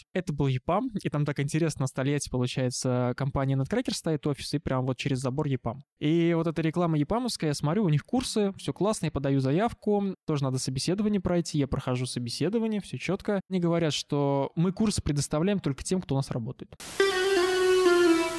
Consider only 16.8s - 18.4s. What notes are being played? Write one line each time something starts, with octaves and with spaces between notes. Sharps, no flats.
G4
F#4
G4
F4
F#4
F4
E4